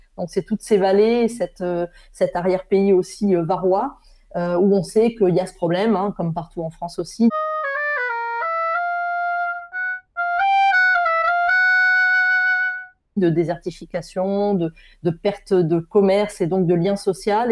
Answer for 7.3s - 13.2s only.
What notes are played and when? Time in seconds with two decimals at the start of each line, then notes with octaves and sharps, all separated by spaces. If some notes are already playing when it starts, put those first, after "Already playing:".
Already playing: D#5
7.64 C#5
7.75 D5
7.97 B4
8.09 A#4
8.42 E5
8.75 F5
9.73 F#5
10.18 F5
10.39 G5
10.72 F#5
10.95 F5
11.05 E5
11.23 E5
11.27 F5
11.48 F#5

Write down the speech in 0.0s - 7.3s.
Donc c'est toutes ces vallées, cette, euh, cet arrière-pays aussi euh, varois, euh, où on sait qu'il y a ce problème, hein, comme partout en France aussi,